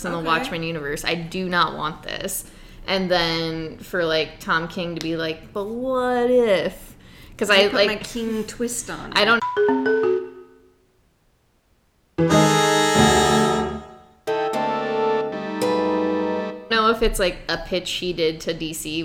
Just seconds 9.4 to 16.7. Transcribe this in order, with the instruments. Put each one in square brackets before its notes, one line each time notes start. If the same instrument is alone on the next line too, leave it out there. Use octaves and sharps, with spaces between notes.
[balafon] B5
G#4
C4
A4
F#4
[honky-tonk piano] E3
[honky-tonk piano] D#3 G#3 [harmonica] D#4 G#4 A4
[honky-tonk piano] F1 D2
[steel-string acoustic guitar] D#3 [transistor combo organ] D#4 E4 G5 [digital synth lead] A4
[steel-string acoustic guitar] D2 C4 D#5 [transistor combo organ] A3 A#3 D4
[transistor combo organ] G3 A3 [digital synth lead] D#4
[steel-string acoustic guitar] F#2 G#4 B4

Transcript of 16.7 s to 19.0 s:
know if it's like a pitch he did to DC,